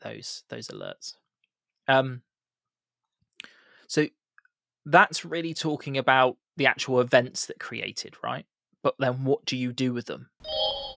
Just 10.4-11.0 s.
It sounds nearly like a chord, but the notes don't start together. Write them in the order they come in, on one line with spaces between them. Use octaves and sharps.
D#5 G5 C#5 C5 G#5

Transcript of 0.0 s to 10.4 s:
those those alerts. Um, so that's really talking about the actual events that created, right? But then what do you do with them?